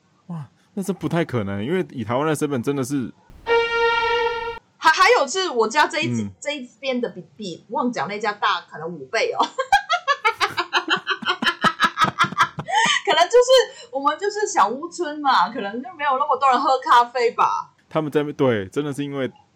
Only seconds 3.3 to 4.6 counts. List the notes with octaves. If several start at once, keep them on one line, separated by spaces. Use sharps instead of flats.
A#4